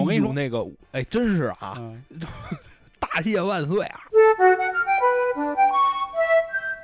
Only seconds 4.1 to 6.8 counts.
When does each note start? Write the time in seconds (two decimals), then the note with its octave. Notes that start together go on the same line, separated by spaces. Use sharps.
4.13 A4
4.38 F#4
4.58 F#5
4.73 F6
4.85 G5
5.01 B4
5.36 D4
5.56 G5
5.72 C#6
6.13 E5
6.51 G6